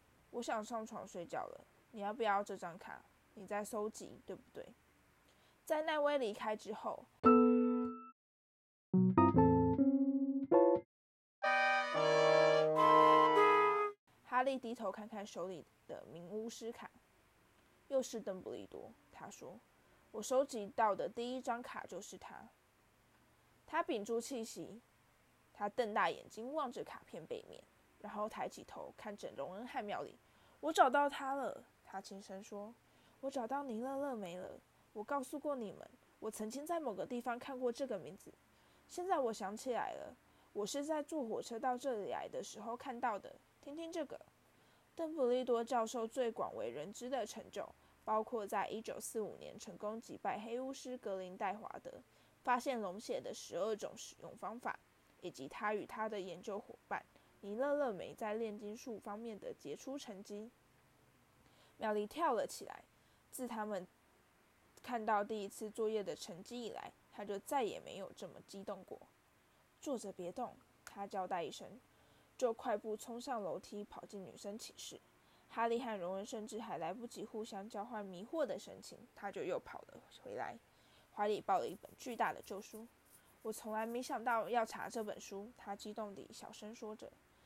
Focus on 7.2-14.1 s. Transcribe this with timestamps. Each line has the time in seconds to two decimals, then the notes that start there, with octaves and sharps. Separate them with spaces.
7.24 B3 A4 E6
8.94 B2 F#3
9.17 G2 C4 E4 F4 A#5 D#6
9.34 E2 A2 C4 A4 A5
9.78 C4 C#4
10.51 E4 F4 B4 C#5 A5
11.44 B3 D5 D#5 G5
11.94 D#3 C#4 E4 D5
12.77 C3 F4 A4 B5 C6
13.35 G#4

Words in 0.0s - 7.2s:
我想上床睡觉了。你要不要这张卡？你在搜集，对不对？在奈威离开之后，